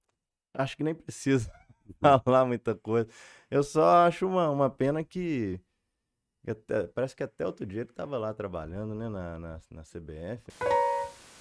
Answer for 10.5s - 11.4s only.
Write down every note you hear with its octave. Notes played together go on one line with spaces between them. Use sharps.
B4 C#5 A#5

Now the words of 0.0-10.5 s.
acho que nem precisa falar muita coisa. Eu só acho uma, uma pena que Até, parece que até outro dia ele estava lá trabalhando, né, na, na, na, CBF,